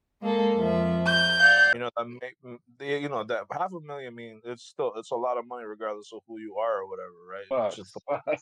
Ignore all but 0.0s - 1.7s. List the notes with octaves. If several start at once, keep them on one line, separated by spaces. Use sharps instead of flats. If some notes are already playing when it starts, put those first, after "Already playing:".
G#3 A#3 A4
F2 F3 E5
G6
D5 F5 F#5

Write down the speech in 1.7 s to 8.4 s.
You know that make you know that half a million. I mean, it's still it's a lot of money regardless of who you are or whatever, right? Wow. Just to